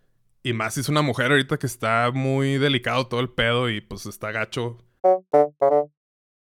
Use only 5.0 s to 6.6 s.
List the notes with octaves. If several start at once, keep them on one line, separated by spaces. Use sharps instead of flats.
F#3
D3
C#3
D3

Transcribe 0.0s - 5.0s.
Y más si es una mujer ahorita que está muy delicado todo el pedo y pues está gacho